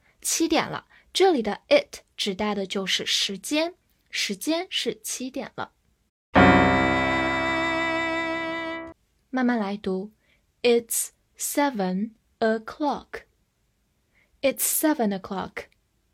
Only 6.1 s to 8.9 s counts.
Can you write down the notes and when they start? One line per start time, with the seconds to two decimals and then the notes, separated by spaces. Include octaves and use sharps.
6.36 C2 F#2 E4